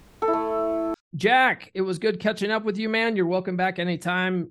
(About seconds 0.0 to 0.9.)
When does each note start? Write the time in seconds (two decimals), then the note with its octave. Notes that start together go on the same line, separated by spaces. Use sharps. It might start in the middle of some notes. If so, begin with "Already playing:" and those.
0.22 A4
0.28 E4
0.33 A3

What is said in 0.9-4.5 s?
Jack, it was good catching up with you, man. You're welcome back anytime.